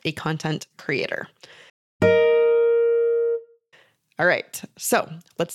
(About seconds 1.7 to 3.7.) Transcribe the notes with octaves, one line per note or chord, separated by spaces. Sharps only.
A#4 D#5